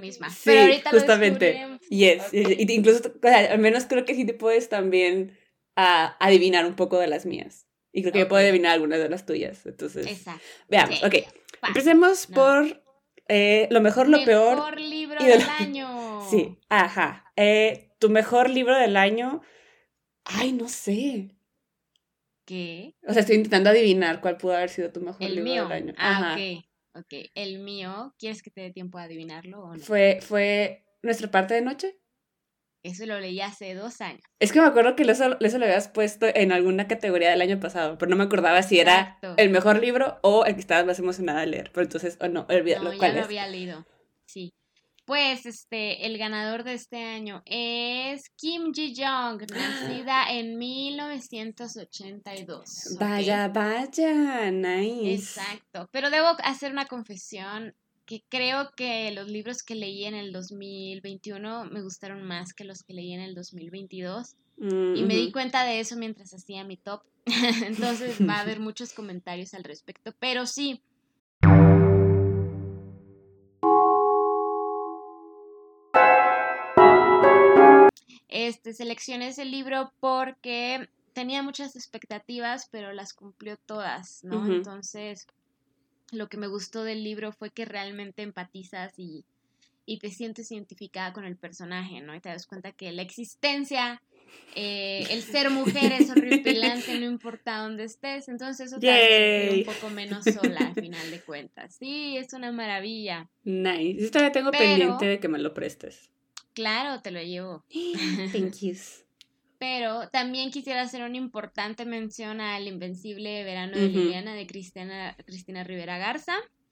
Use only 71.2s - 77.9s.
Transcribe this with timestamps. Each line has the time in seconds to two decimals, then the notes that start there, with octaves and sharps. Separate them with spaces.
71.43 G2 E3 C#4 D4
73.63 E4 G#4 F#5 G#5 C6 C#6
75.94 C5 E5 F#5 G#5 A5 E6
76.77 F#4 G#4 E5 F5 A#5 B5
77.22 E4 G4 C#5 A5
77.56 C#4 D#4 G4 G#4 F5 G#5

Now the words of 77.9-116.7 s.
este, seleccioné ese libro porque tenía muchas expectativas, pero las cumplió todas, ¿no? Entonces, lo que me gustó del libro fue que realmente empatizas y, y te sientes identificada con el personaje, ¿no? Y te das cuenta que la existencia, eh, el ser mujer es horripilante, no importa dónde estés. Entonces eso te hace un poco menos sola al final de cuentas. Sí, es una maravilla. Nice. Yo todavía tengo pendiente de que me lo prestes. Claro, te lo llevo. Thank you. Pero también quisiera hacer una importante mención al Invencible Verano de Liliana de Cristina, Cristina Rivera Garza,